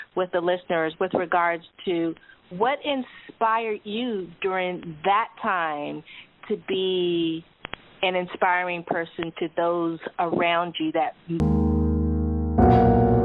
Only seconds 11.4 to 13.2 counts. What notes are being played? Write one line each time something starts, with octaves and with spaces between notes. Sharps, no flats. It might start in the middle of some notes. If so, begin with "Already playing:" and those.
Already playing: D#2 D#3 G#3
B1 A#2 F#3 A#3 F#5